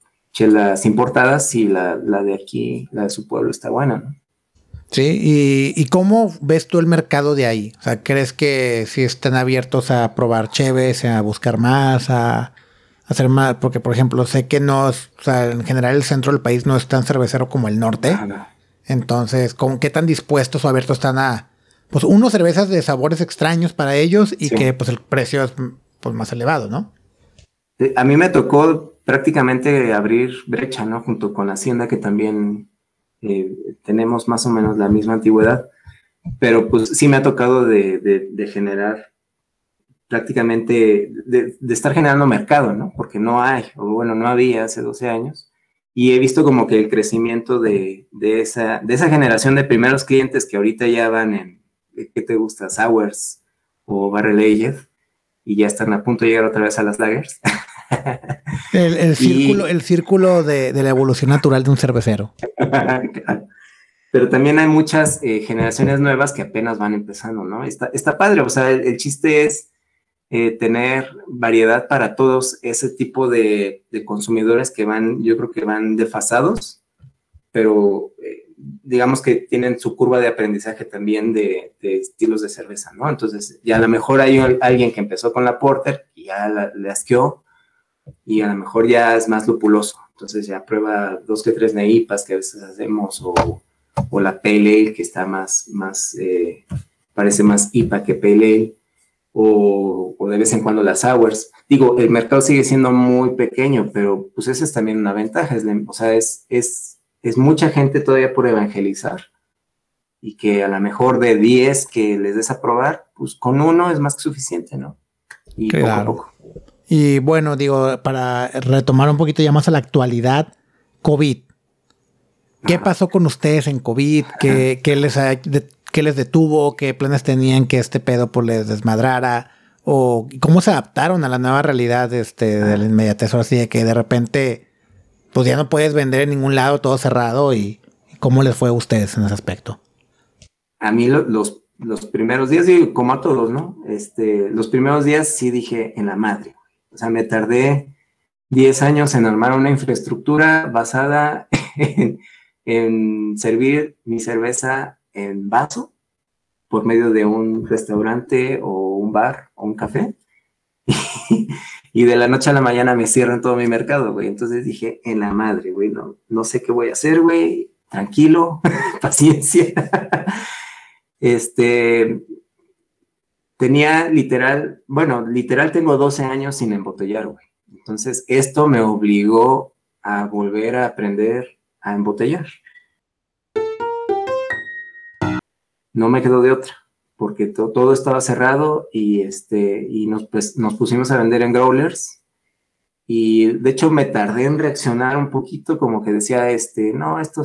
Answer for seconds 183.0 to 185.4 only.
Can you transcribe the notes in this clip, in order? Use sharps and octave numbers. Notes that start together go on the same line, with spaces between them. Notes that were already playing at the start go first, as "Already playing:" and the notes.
A4
A#4
G4
C5
A#6
B1